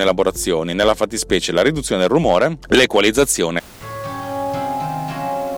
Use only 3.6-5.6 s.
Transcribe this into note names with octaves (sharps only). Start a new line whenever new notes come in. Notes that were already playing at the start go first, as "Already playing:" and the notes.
A2 C#5
F#2 G4 C#5
C#4 D#4
C3 F3 G3 E4 G#4
D#3 C4
F3 F#3 G#3 A#3 C4 C#4